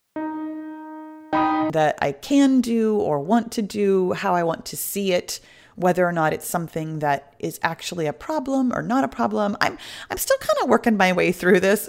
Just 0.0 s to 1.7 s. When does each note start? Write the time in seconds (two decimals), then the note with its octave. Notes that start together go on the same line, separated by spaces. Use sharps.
0.16 D#4
1.33 D#4 G5 B5 D#6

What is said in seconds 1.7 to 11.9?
that I can do or want to do, how I want to see it, whether or not it's something that is actually a problem or not a problem. I'm I'm still kind of working my way through this.